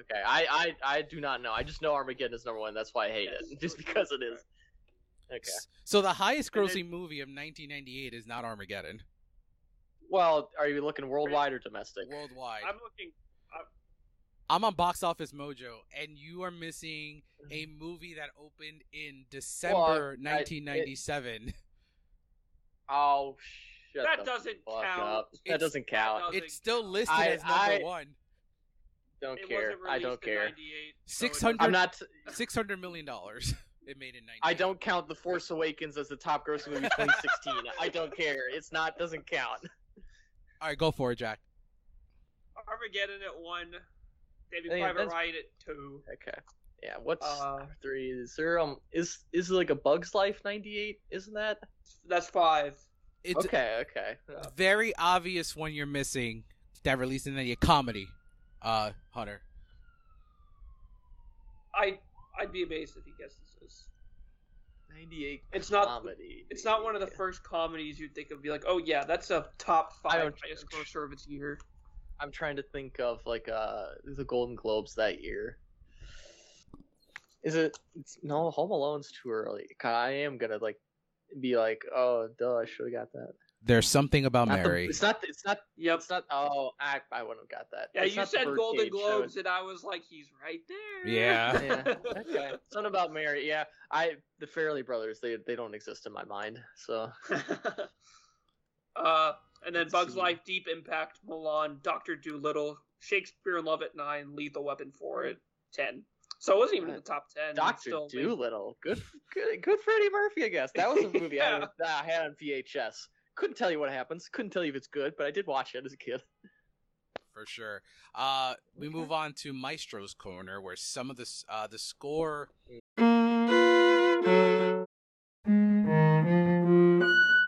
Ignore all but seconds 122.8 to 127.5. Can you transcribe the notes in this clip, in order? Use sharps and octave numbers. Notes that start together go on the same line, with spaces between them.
A#3
F4 B4
F#3 A4
G#3
D#3
F3
F3
F#6